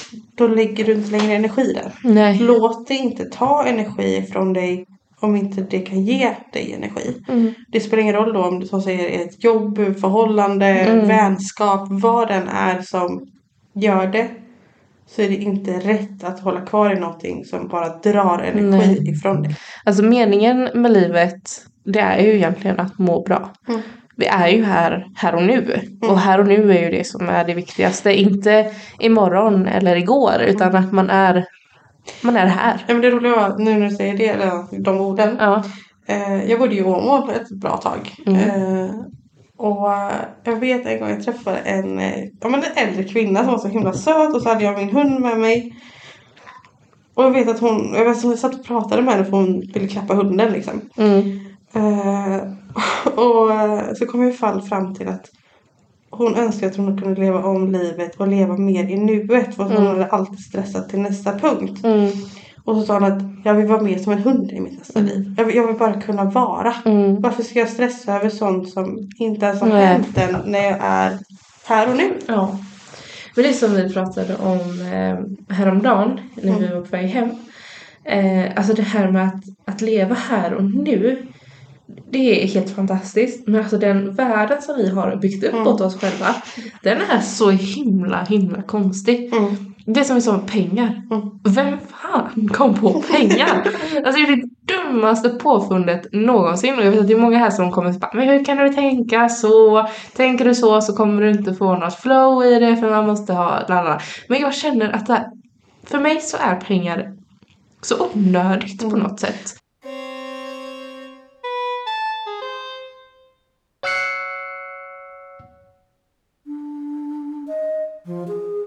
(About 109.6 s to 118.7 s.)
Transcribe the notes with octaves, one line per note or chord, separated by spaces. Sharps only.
C4 C#5
B4
A5
G#4
C5
C#5 F#5 E6 F#6 C7 C#7
D4
D#5
F3
G#4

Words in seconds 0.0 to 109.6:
då lägger du inte längre energi där. Nej. Låt det inte ta energi från dig om inte det kan ge dig energi. Mm. Det spelar ingen roll då om det som säger är ett jobb, förhållande, Mm. vänskap, vad den är som gör det. Så är det inte rätt att hålla kvar i någonting som bara drar energi Nej. ifrån dig. Alltså meningen med livet, det är ju egentligen att må bra. Mm. Vi är ju här, här och nu. Och här och nu är ju det som är det viktigaste. Inte imorgon eller igår, utan att man är, man är här. Ja, men det roliga var, nu när du säger det, eller de orden. Ja. Eh, jag bodde i Åmål ett bra tag. Mm. Eh, Och eh, jag vet en gång jag träffade en, eh, ja, men en äldre kvinna som var så himla söt och så hade jag min hund med mig. Och jag vet att hon, jag, vet, att jag satt och pratade med henne för hon ville klappa hunden liksom. Mm. Eh, och så kom vi i fall fram till att hon önskade att hon kunde leva om livet och leva mer i nuet. För hon Mm. hade alltid stressat till nästa punkt. Mm. Och så sa hon att jag vill vara mer som en hund i mitt nästa liv. Jag vill, jag vill bara kunna vara. Mm. Varför ska jag stressa över sånt som inte ens har Nej. hänt än när jag är här och nu? Ja. Men det som vi pratade om eh, häromdagen när vi var på väg hem. Eh, alltså det här med att, att leva här och nu. Det är helt fantastiskt. Men alltså den världen som vi har byggt upp Mm. åt oss själva. Den är så himla himla konstig. Mm. Det som vi sa med pengar. Mm. Vem fan kom på pengar? alltså det är det dummaste påfundet någonsin. Och jag vet att det är många här som kommer och bara, men hur kan du tänka så? Tänker du så så kommer du inte få något flow i det för man måste ha lalala. Men jag känner att det här, för mig så är pengar så onödigt på något sätt.